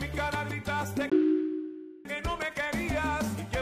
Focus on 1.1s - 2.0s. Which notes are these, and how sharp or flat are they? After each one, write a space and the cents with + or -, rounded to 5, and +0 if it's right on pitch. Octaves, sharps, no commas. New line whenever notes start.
D#4 +0 F#4 +0